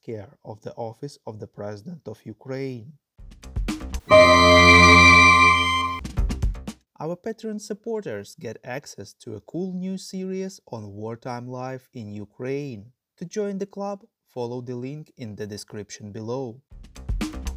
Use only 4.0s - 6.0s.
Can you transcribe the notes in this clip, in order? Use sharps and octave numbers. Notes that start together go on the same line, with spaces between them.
F2 D#5 C6 D6 B6 C7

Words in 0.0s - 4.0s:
Care of the Office of the President of Ukraine.